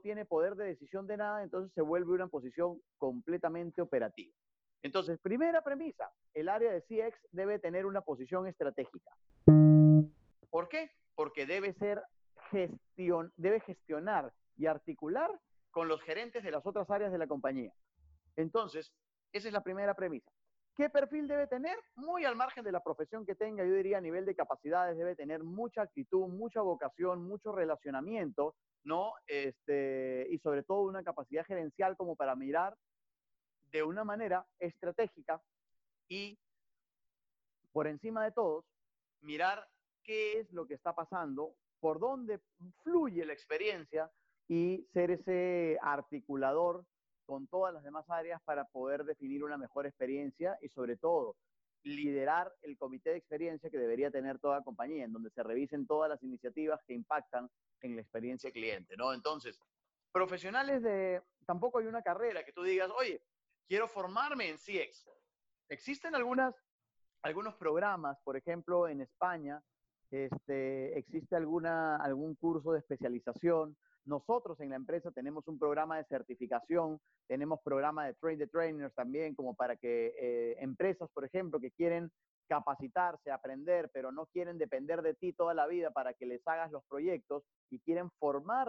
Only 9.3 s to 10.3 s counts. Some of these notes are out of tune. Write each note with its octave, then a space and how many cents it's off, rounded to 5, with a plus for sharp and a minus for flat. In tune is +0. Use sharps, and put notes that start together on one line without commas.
D#3 -25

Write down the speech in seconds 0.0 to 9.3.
tiene poder de decisión de nada, entonces se vuelve una posición completamente operativa. Entonces, primera premisa, el área de CX debe tener una posición estratégica.